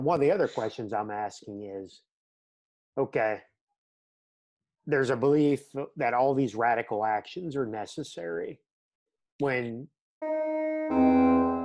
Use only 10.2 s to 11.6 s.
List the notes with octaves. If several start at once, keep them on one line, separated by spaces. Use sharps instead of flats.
D#4
E2 C4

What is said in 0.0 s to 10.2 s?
One of the other questions I'm asking is, okay, there's a belief that all these radical actions are necessary. When